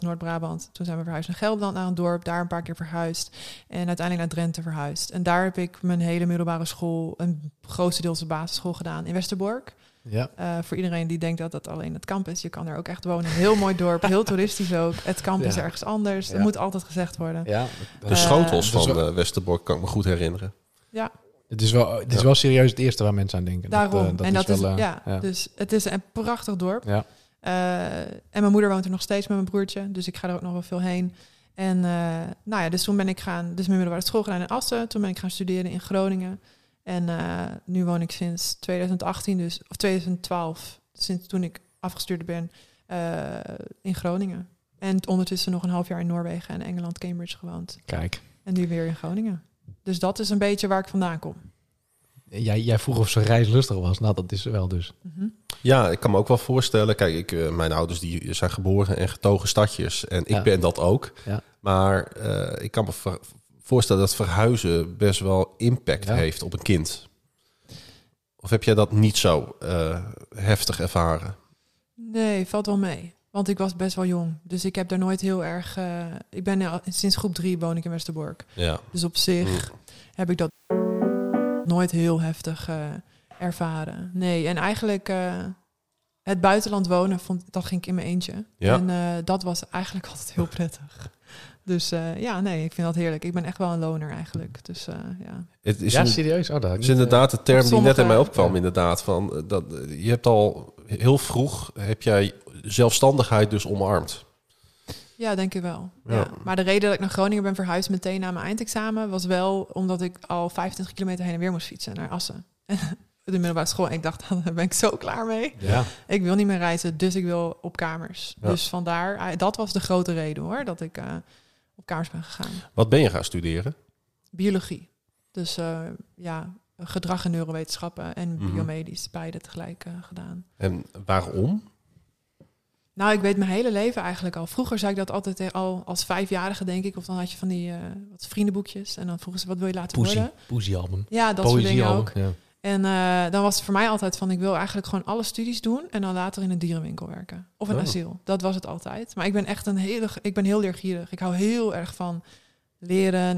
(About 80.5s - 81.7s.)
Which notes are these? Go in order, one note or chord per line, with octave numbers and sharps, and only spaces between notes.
F#3 A3
G3 B3
B3 D4